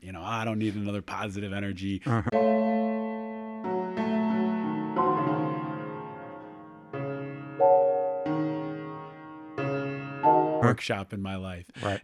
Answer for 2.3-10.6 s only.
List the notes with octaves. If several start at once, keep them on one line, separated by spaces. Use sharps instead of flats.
A3 A4 C#5 F5 C6
F#3
A3
F#3
D#3
F3 F#4 C5 F#5 C6
D#3
C#3
D#3
C#3
A#4 C#5 F#5 A5
D#3
C#3
D#3 F#4 A#4 D#5 F#5 A5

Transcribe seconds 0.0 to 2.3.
You know, I don't need another positive energy Uh-huh.